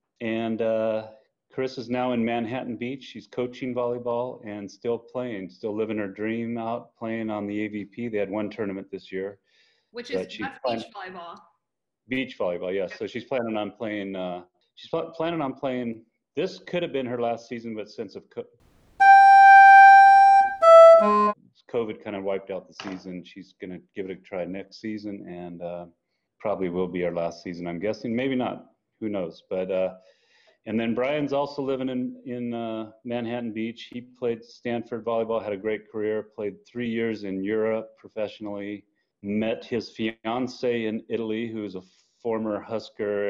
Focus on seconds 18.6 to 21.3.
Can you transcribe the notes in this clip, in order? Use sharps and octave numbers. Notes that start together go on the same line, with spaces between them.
G5
E5
G#3